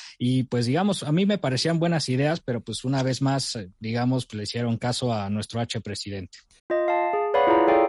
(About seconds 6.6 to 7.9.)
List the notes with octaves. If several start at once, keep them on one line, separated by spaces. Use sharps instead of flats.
F4 D#5
F5 A5
G#4
B4 C#5 D5 F5 F#5 B5
E4 F4 G#4 A#5
G#4 A4 C#5 D5 F5 G5